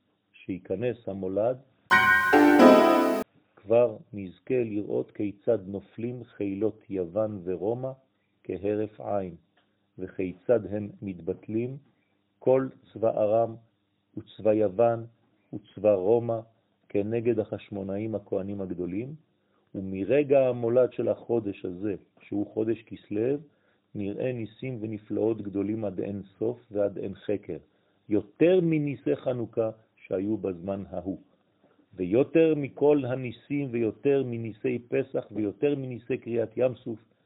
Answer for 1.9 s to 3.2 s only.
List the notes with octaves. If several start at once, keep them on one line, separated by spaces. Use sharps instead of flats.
C6 F#6 G6 A#6 C#7 D7
D4 F4 G4 A4 F#5
G#3 C4 E4 F#4 A4 D#5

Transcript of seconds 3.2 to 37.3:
כבר נזכה לראות כיצד נופלים חילות יוון ורומא כהרף עין, וכיצד הם מתבטלים כל צבא ארם וצבא יוון וצבא רומא כנגד החשמונאים הכהנים הגדולים, ומרגע המולד של החודש הזה, שהוא חודש כסלב, נראה ניסים ונפלאות גדולים עד אין סוף ועד אין חקר, יותר מניסי חנוכה שהיו בזמן ההוא. ויותר מכל הניסים ויותר מניסי פסח ויותר מניסי קריאת ים סוף,